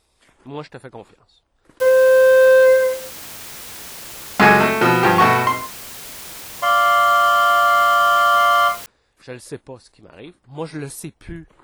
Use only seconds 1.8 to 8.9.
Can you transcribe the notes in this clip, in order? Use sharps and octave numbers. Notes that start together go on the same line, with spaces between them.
C5
C#2 F#2 G#3 F#4 A4 G#5
A3
B2 F3
G2 F3 G4
B2 A3 F#4 C#6
C6
D5 F5 C6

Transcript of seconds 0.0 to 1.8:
Moi, je te fais confiance.